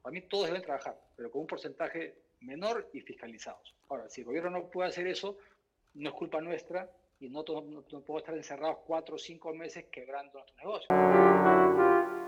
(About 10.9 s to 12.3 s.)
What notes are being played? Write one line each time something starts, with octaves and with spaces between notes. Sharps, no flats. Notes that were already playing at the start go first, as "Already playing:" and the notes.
Already playing: F#2 D3 F#3
F4 G4
E4 F#4
F4 G4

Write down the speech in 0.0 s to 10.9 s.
Para mí todos deben trabajar, pero con un porcentaje menor y fiscalizados. Ahora, si el gobierno no puede hacer eso, no es culpa nuestra, y no, no, podemos estar encerrados cuatro o cinco meses quebrando nuestro negocio.